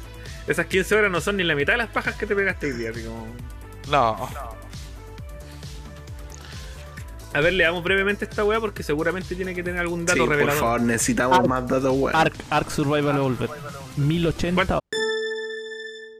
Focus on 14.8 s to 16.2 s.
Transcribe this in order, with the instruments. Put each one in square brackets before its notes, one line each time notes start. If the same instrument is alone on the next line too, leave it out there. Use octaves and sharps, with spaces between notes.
[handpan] A#3 A4 [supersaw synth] A6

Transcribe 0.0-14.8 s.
Esas 15 horas no son ni la mitad de las pajas que te pegaste hoy día. como- No, A ver, leamos brevemente esta weá porque seguramente tiene que tener algún dato Sí, por favor, necesitamos Arc- más datos, weón. Ark, Ark Survival Evolved. 1080 ¿Cuánto?